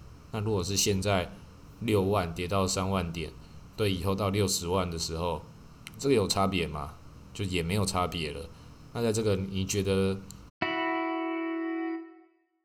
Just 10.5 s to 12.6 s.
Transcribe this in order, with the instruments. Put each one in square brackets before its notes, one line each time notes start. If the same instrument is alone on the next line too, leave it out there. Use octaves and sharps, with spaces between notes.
[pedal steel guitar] E4 F#4